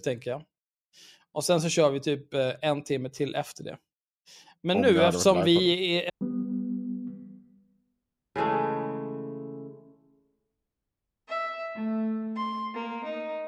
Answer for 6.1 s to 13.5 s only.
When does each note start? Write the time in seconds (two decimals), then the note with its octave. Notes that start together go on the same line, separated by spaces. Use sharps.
6.21 G3 B3
8.36 C#3 E3 G#3 A3
11.28 E5
11.74 A3
12.36 C6
12.73 A#3
13.04 D#4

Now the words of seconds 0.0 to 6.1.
tänker jag. Och sen så kör vi typ eh, en timme till efter det. Men nu eftersom, vi är,